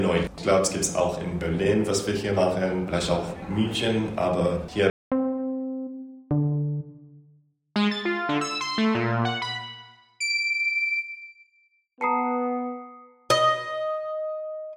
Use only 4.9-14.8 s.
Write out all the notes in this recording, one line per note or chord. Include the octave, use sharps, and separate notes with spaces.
C4
D3
G#3
A6
F4
D3
E6
C6
A3
A#2
F#5
B5
D7
B3 A5 A#5 D#6 C7 C#7
D#5